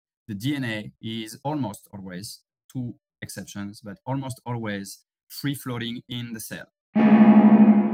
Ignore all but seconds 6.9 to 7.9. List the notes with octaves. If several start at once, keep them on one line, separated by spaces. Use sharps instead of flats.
G#3 A3 B3 C#4 F4